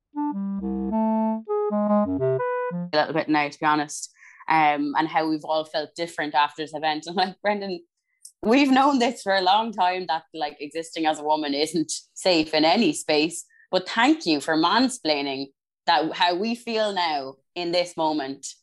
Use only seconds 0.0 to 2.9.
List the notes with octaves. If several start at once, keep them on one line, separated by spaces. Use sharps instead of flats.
D4
G3
C2
A3
G#4
G#3
G#3
F#2
C3
B4
F3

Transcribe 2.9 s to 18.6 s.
a little bit now to be honest um and how we've all felt different after this event. And like Brendan we've known this for a long time that like existing as a woman isn't safe in any space but thank you for mansplaining that how we feel now in this moment